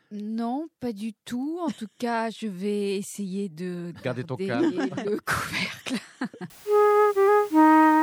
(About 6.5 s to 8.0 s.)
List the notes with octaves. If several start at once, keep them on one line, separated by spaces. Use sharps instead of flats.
G#4
G4
G#4
D#4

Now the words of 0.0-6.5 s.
Non, pas du tout. En tout cas, je vais essayer de Garder ton garder le couvercle.